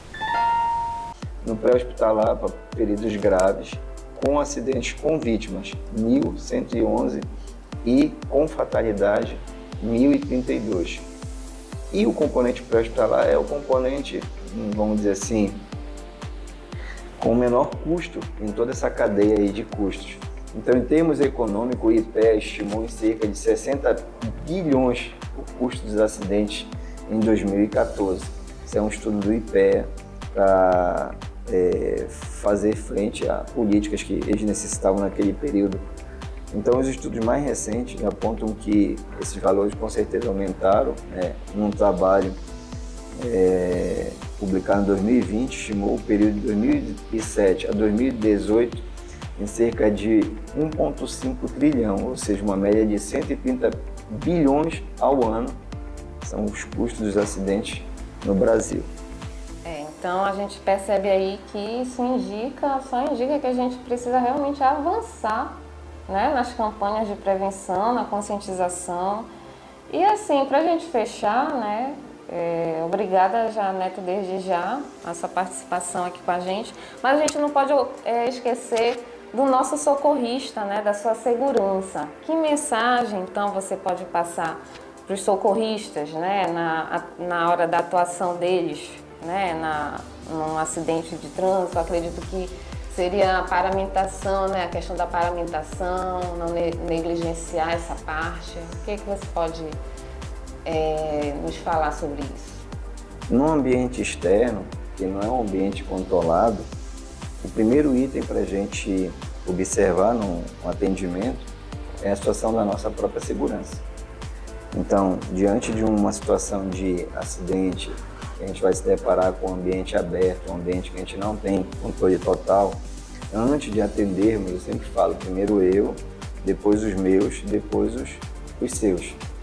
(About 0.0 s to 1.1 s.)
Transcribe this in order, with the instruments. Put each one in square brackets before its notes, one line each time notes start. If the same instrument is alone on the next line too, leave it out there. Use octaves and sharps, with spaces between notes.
[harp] A6
A5
A#5
F5